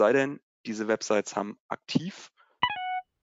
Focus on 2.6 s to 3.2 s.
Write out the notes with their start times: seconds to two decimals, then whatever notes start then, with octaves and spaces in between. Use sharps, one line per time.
2.63 B5
2.70 G#5
2.76 F#5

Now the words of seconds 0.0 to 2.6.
sei denn, diese Websites haben aktiv